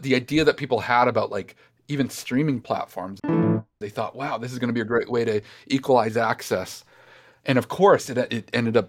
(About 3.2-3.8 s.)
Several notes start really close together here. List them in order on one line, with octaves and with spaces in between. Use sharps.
D4 E3 A3 F3 A2